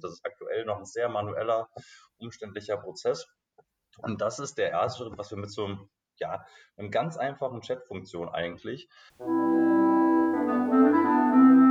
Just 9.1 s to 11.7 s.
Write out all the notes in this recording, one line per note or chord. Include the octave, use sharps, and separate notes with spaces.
B2 C4 E4
G3
B2
G3
E3
G2
G2
A3 B3 D4
G2 B3
A3 C4
G2 D4
E4
G2
B3 D4
A3
E3 C4
E3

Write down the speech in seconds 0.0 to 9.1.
Das ist aktuell noch ein sehr manueller, umständlicher Prozess. Und das ist der erste Schritt, was wir mit so einem, ja, einem ganz einfachen Chat-Funktion eigentlich